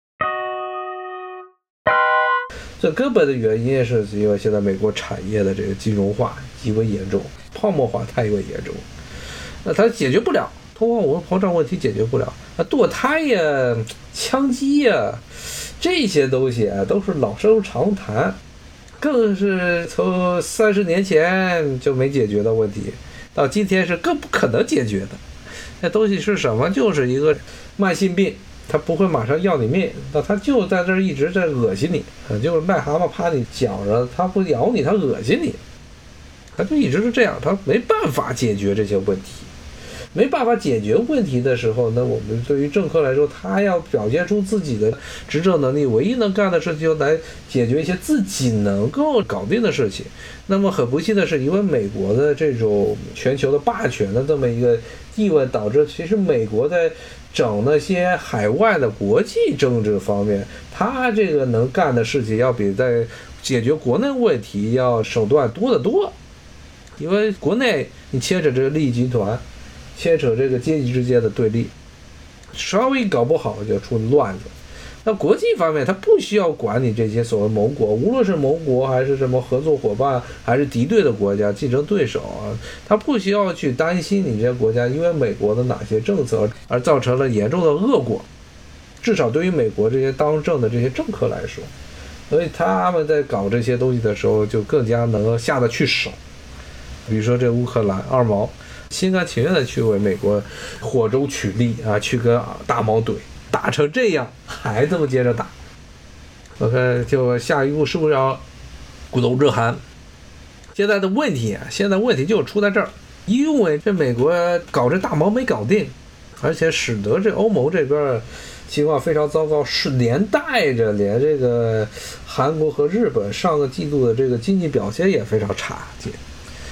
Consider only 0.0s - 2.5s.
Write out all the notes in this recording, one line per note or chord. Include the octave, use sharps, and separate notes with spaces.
F#4 D#5
B4 D#5 G5 C6 F6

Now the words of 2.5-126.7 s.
这根本的原因是因为现在美国产业的这个金融化极为严重，泡沫化太过严重。那它解决不了通货膨胀问题，解决不了。那堕胎呀、枪击呀，这些东西啊，都是老生常谈，更是从三十年前就没解决的问题，到今天是更不可能解决的。那东西是什么？就是一个慢性病，它不会马上要你命，那它就在这儿一直在恶心你，就是癞蛤蟆趴你脚上，它不咬你，它恶心你。他就一直是这样，他没办法解决这些问题。没办法解决问题的时候，那我们对于政客来说，他要表现出自己的执政能力，唯一能干的事情就来解决一些自己能够搞定的事情。那么很不幸的是，因为美国的这种全球的霸权的这么一个地位，导致其实美国在整那些海外的国际政治方面，他这个能干的事情要比在解决国内问题要手段多得多。因为国内你牵扯这个利益集团，牵扯这个阶级之间的对立，稍微搞不好就出乱子。那国际方面，他不需要管你这些所谓盟国，无论是盟国还是什么合作伙伴，还是敌对的国家、竞争对手啊，他不需要去担心你这些国家因为美国的哪些政策而造成了严重的恶果。至少对于美国这些当政的这些政客来说，所以他们在搞这些东西的时候，就更加能够下得去手。比如说这乌克兰二毛，心甘情愿的去为美国火中取栗啊，去跟大毛怼，打成这样还这么接着打，我看就下一步是不是要鼓动日韩？现在的问题啊，现在问题就出在这儿，因为这美国搞这大毛没搞定，而且使得这欧盟这边情况非常糟糕，是连带着连这个韩国和日本上个季度的这个经济表现也非常差劲。